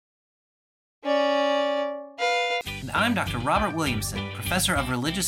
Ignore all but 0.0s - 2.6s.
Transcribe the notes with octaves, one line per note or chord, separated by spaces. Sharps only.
C#4 D5
B4 F5